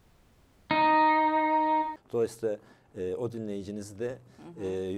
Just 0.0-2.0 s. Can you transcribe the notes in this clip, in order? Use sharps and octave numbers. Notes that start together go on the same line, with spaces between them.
D#4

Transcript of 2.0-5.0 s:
Dolayısıyla e, o dinleyicinizi de e,